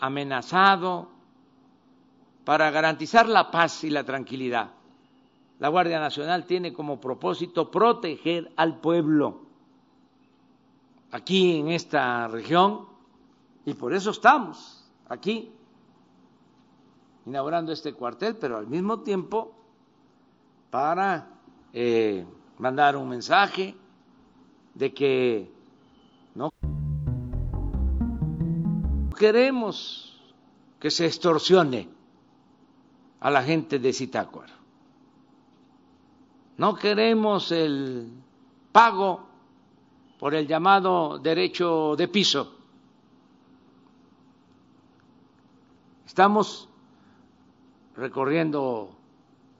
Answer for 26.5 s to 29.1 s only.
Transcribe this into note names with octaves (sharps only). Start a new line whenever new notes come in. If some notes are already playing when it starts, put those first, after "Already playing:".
D2
B2
E1
F#1
C2
A#3
D#3
E3
G#3
C#2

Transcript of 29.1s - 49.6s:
queremos que se extorsione a la gente de Zitácuaro. No queremos el pago por el llamado derecho de piso. Estamos recorriendo